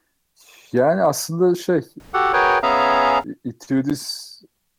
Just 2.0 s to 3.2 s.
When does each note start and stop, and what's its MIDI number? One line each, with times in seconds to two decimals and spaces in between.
2.14 2.32 66
2.14 2.32 67
2.14 2.32 69
2.14 2.32 78
2.33 2.58 66
2.33 2.58 68
2.33 2.58 70
2.33 2.58 71
2.33 2.58 73
2.33 2.58 79
2.63 3.19 59
2.63 3.19 61
2.63 3.19 68
2.63 3.19 76
2.63 3.19 77
2.63 3.19 82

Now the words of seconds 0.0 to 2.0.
Yani aslında şey